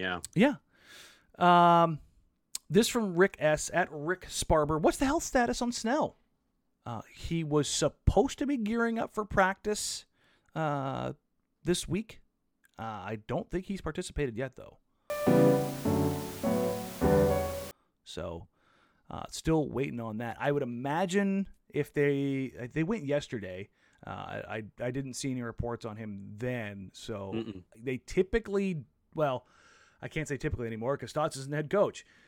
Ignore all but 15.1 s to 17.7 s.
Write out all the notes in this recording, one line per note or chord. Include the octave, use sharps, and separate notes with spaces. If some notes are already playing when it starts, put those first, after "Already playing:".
Already playing: D5
C#3 E3 G3 B3
F#2 D3 A3
A2 F#3 B3 C#5
E2 D3 G3 B3 B4
C#5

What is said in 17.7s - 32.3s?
So, uh, still waiting on that. I would imagine if they uh, they went yesterday. Uh, I I didn't see any reports on him then, so they typically well, I can't say typically anymore because Stotts isn't head coach.